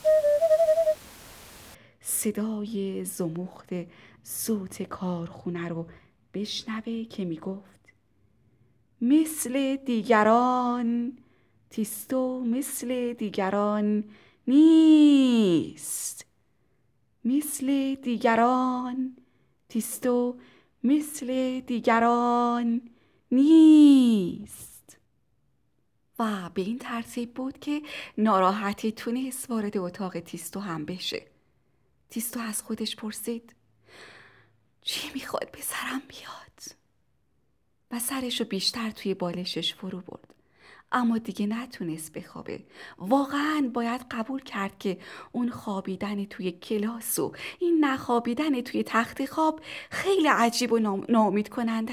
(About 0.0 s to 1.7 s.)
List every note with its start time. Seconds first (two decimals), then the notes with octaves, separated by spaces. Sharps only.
0.05 D#5
0.23 D5
0.41 E5
0.49 D#5
0.58 E5
0.67 D#5
0.76 E5
0.85 D#5